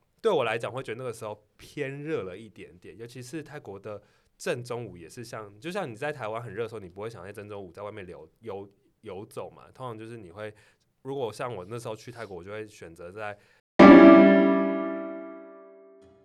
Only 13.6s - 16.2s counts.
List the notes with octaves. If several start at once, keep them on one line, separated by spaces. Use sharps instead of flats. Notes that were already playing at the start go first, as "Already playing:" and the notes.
G3 C#4 D4 E4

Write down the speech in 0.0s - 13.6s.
对我来讲，会觉得那个时候偏热了一点点，尤其是泰国的正中午也是像，就像你在台湾很热的时候，你不会想在正中午在外面游游游走嘛？通常就是你会，如果像我那时候去泰国，我就会选择在